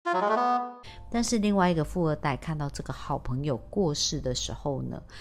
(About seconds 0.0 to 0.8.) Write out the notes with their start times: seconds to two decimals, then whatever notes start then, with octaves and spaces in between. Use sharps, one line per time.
0.06 F4
0.14 F#3
0.21 G#3
0.29 A3
0.36 B3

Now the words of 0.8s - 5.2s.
但是另外一个富二代看到这个好朋友过世的时候呢，